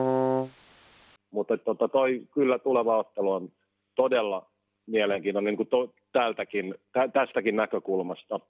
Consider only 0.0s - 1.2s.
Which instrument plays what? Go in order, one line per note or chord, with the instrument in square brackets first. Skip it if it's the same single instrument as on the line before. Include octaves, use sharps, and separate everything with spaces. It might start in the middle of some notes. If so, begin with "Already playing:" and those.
Already playing: [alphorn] C3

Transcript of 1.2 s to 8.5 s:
Mutta tota, toi kyllä tuleva ottelu on todella mielenkiintoinen niin kuin to, tältäkin, tä, tästäkin näkökulmasta.